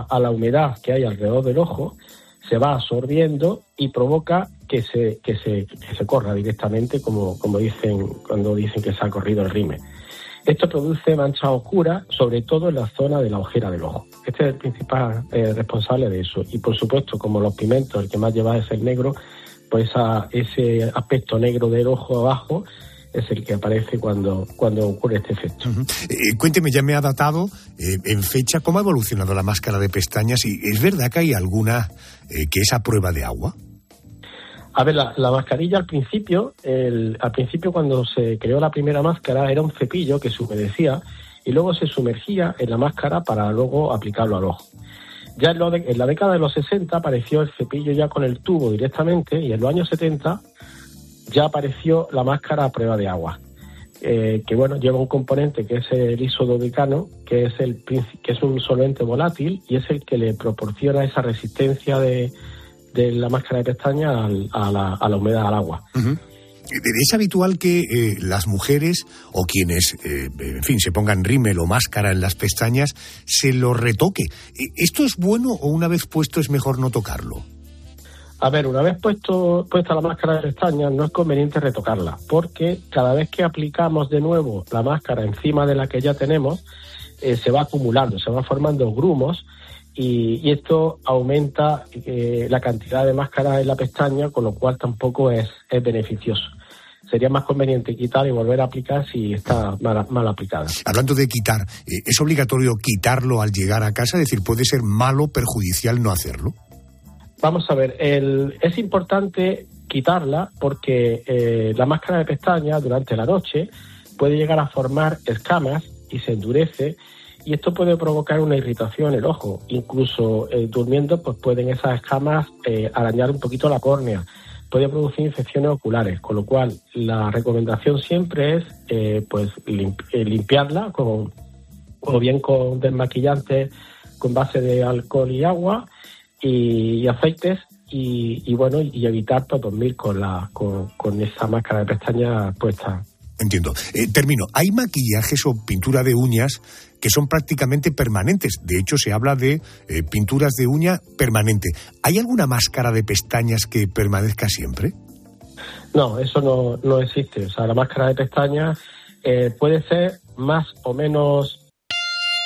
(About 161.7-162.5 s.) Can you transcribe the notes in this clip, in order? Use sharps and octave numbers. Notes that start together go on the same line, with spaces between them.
F5